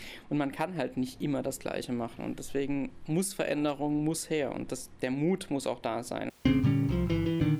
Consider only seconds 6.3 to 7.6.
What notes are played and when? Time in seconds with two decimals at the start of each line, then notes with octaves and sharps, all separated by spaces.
6.45 A1 C#3 C4
6.63 A#2 D3 G3 C#4
6.89 C2 E3 F3
7.06 G1 E3
7.26 E3
7.41 A#2 D3 D#3 D4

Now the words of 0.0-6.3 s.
Und man kann halt nicht immer das Gleiche machen. Und deswegen muss Veränderung, muss her. Und das, der Mut muss auch da sein.